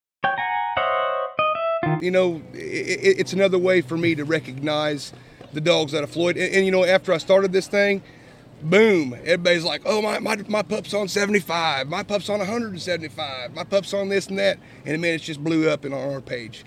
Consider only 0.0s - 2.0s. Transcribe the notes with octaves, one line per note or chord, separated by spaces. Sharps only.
C#5 G5
F#5 G#5 A#5
C5 C#5 D#5 E5 F#5
D#5
E5
D#3 F4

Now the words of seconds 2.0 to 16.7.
You know, i i it's another way for me to recognize the dogs out of Floyd. And, and you know, after I started this thing, boom, everybody's like, "Oh, my my, my pup's on 75, my pup's on 175, my pup's on this and that," and man, it's just blew up in our page.